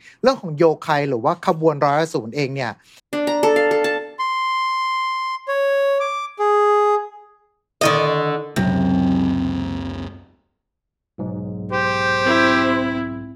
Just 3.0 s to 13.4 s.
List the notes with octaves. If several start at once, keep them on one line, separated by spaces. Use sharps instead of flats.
D4
A#5
A4
F5
A4
A5
C6
C#5
D6
G#4
D3 D#3 D#5
C#2 F#2 C3 F#3
B1 G#2
G4 C5
C4 E4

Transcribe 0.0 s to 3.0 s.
เรื่องของโยไคหรือว่าขบวนร้อยศูนย์เองเนี่ย